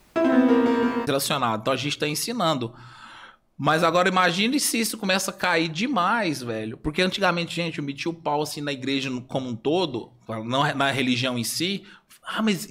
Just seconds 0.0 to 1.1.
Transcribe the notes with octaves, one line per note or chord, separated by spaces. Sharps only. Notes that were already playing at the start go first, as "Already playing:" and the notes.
E4
C4
B3
A#3
A#3
A#3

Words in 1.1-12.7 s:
relacionadas. Então a gente tá ensinando. Mas agora imagine se isso começa a cair demais, velho. Porque antigamente, gente, eu metia o pau assim na igreja como um todo, não na religião em si. Ah, mas